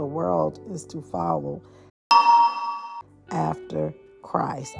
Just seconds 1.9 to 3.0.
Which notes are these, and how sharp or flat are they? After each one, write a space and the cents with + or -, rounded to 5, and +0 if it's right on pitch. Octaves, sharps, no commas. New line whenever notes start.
A#5 +10 C#6 +40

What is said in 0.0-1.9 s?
The world is to follow